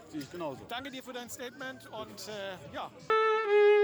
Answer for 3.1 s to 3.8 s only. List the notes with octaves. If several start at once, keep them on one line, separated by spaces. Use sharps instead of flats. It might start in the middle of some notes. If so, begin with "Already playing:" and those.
Already playing: A4
G#4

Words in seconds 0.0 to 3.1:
Sehe ich genauso. Danke dir für dein Statement und äh, ja,